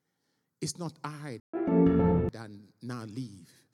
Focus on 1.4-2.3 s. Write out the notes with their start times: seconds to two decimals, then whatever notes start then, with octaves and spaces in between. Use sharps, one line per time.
1.53 E4 F4 G4
1.67 F3 A#3 C#4 A4
1.86 E1 E2
1.99 G#2 F3 A4
2.14 B2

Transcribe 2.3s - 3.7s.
that now live,